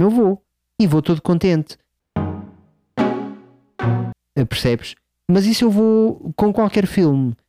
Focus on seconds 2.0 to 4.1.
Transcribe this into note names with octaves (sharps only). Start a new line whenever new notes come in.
F#2 D#3 G#3
B2 G#3 C#4 F#4
A#2 F#3 B3 F#4